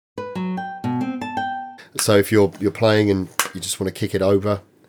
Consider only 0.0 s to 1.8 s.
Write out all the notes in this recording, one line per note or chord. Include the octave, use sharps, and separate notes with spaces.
B4
F#3
G5
B2
C4
A5
G5